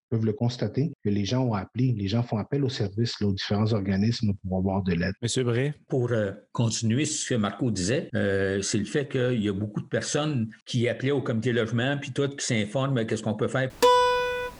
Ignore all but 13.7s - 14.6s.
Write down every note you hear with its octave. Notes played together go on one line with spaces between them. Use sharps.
B4